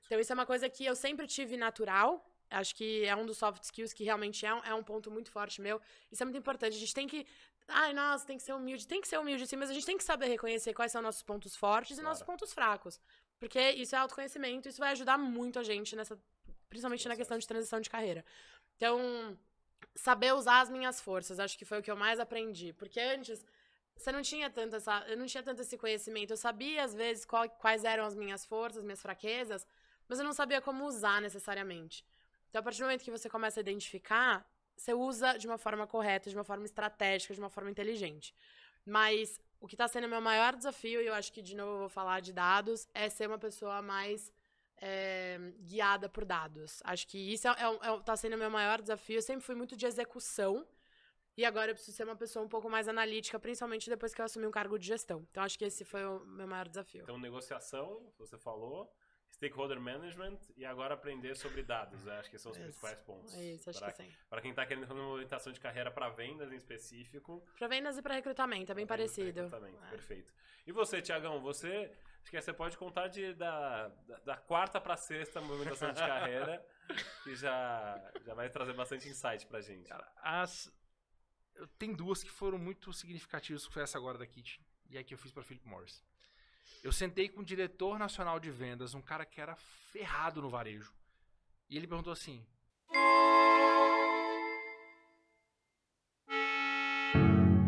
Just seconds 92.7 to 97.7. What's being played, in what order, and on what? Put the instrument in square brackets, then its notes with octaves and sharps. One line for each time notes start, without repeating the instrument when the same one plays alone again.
[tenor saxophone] C#4 [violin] E4 A4 [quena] C6 [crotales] C7
[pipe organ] C#4 A4
[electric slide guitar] F#2 A2 C#3